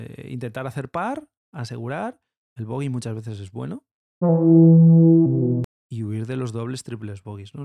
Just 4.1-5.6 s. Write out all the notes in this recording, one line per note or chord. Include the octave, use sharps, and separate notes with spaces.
F3
E3
C3
B2